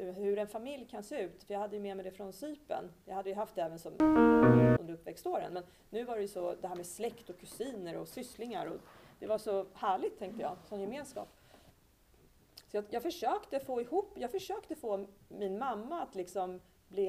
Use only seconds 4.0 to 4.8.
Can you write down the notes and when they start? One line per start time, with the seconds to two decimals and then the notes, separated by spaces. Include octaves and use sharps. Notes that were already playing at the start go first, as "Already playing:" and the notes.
Already playing: D#4
4.16 A#3
4.43 B2